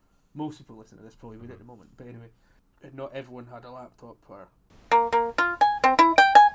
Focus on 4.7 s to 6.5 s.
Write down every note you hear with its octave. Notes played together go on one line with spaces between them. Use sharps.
A#3
A#3
F4
G#5
C4
E4
G5
G#5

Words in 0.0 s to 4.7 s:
Most people listening to this probably would at Mhm. the moment, but anyway, and not everyone had a laptop or,